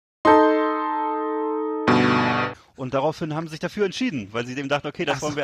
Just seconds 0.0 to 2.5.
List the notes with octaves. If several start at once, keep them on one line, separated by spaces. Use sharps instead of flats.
D#4 A4 C6 G6
D2 G2 B2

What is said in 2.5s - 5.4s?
Und daraufhin haben sie sich dafür entschieden, weil sie dem dachten, okay, das wollen wir